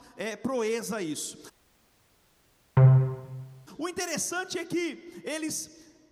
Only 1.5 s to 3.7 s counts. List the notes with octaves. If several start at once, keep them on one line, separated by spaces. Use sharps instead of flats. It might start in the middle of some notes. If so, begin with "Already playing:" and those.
C3